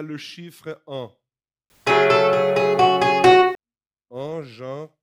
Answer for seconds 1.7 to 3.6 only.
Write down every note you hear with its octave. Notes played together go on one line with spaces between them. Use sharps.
C#3 F#3 A3 G#4
A4
G#4
G#4
F#4
G#4
F#4